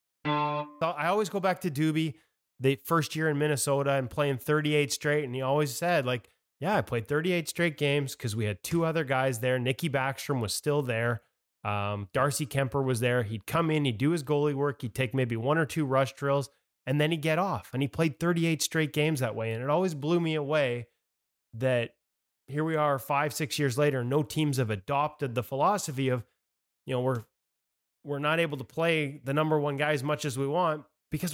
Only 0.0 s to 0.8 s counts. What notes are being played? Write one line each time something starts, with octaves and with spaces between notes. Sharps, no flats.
D3